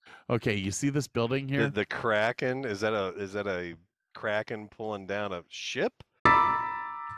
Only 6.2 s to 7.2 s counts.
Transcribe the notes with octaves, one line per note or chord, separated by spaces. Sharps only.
A#5 B5 D6 E6 A6 B6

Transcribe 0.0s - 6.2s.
okay you see this building here The, the kraken is that a is that a kraken pulling down a ship?